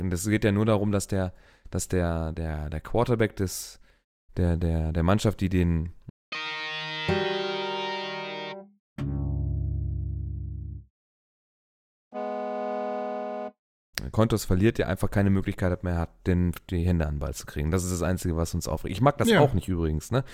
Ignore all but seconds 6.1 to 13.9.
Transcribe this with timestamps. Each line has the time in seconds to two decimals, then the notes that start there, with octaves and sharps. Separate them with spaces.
6.33 A#4 D#5
7.08 G3 F#4
8.98 C#2 G2
12.13 G#3 B3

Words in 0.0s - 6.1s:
Und es geht ja nur darum, dass der, dass der, der, der Quarterback des, der, der, der Mannschaft, die den